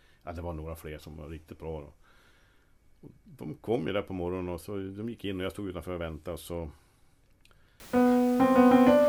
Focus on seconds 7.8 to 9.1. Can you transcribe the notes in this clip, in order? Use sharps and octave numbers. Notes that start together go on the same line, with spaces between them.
B3
C4
B3
C4
D4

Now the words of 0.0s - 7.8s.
Ja, det var några fler som var riktigt bra då. De kom ju där på morgonen och så de gick in och jag stod utanför och väntade och så...